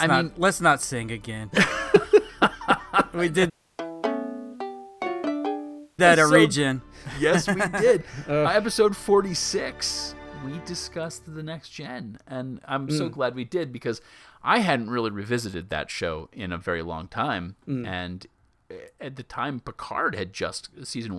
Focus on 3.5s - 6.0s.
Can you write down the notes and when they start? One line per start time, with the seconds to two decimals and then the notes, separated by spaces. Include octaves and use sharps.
3.79 E3
4.04 A3 B3 C#4
4.60 G4
5.02 F4 F#4 C#5 F#5
5.24 D4 D#5 E5
5.45 G#4 G5